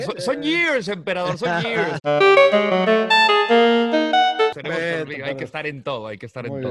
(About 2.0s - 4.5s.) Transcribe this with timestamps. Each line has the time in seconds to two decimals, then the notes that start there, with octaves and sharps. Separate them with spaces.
2.06 D3
2.20 G4
2.37 C#5
2.52 G#3
2.71 F#3
2.87 A3
3.11 A5
3.29 G#4
3.50 A#3
3.93 D#4
4.13 F#5
4.39 A4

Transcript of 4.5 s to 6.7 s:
Tenemos hay que estar en todo, hay que estar en Muy todo.